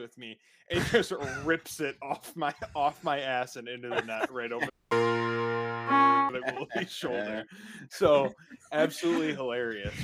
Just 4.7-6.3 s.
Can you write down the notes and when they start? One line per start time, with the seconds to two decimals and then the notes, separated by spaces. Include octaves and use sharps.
4.91 A#2 A#4 C6
5.88 C#4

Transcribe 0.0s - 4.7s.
with me and just rips it off my off my ass and into the net right over